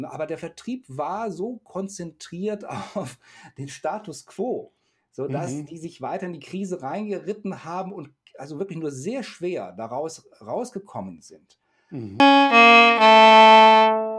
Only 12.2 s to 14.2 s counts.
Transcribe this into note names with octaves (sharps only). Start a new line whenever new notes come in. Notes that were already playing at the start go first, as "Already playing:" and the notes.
Already playing: C#4
A#3
A3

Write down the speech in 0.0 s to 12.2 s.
Aber der Vertrieb war so konzentriert auf den Status quo, so dass mhm. die sich weiter in die Krise reingeritten haben und also wirklich nur sehr schwer daraus rausgekommen sind. Mhm.